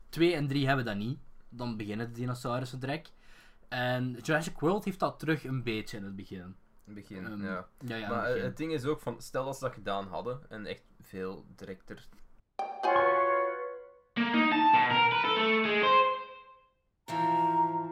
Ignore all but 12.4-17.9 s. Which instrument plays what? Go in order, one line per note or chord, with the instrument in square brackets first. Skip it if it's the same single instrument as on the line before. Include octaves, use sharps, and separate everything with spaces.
[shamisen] G5
[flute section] F4 F#4 C#5 [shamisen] C5 F#5 G#5
[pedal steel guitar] B4 C#6
[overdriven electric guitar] A#3
D#4
A5
B2
A#4
B4
A4
A3
G#3
C5
[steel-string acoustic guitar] G#2 E3 F3 [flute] A#5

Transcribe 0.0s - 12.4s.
2 en 3 hebben dat niet. Dan beginnen de dinosaurussen direct. En Jurassic World heeft dat terug een beetje in het begin. In het begin, Ehm, ja. Ja, ja, maar het eh, begin. het ding is ook van, stel dat ze dat gedaan hadden en echt veel directer